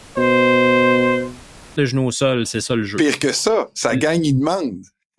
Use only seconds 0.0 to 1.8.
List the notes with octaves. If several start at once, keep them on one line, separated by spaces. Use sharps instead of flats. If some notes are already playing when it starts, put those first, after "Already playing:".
B2 C5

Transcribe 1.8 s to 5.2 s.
le genou au sol, c'est ça le jeu. Pire que ça, sa gang il demande.